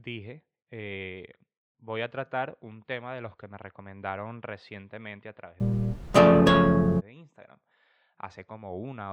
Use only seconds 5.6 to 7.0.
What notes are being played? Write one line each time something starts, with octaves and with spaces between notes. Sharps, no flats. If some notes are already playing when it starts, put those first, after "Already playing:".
Already playing: A#2 G3
F#2 C#3 F3 A3 D5
C#5